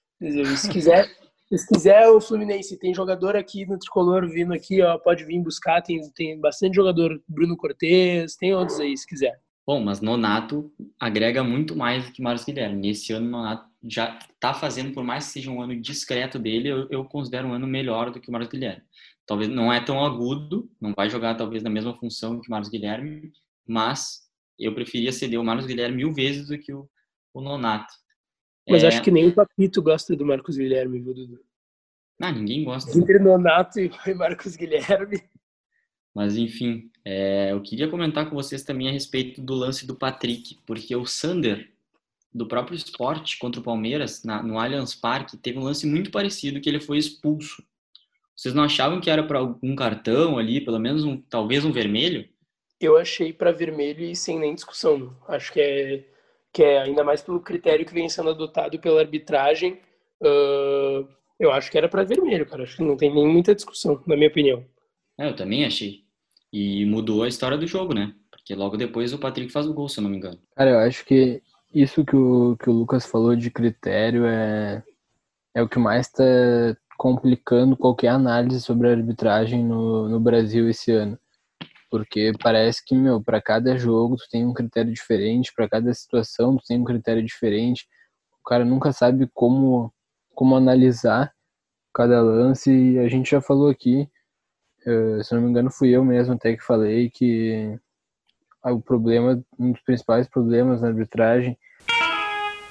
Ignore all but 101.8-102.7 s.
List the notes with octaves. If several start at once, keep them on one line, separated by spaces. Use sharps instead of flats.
A#4
E4
G#4